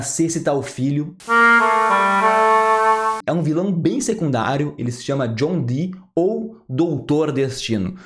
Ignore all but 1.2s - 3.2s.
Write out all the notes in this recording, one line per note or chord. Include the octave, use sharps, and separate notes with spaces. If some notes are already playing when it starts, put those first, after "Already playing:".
A#3
A3
G3
A3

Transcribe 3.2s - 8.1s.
É um vilão bem secundário, ele se chama John Dee ou Doutor Destino.